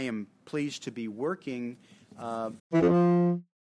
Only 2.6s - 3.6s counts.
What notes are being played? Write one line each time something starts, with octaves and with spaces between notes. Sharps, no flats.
E3
F2
F3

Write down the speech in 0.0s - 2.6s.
am pleased to be working uh,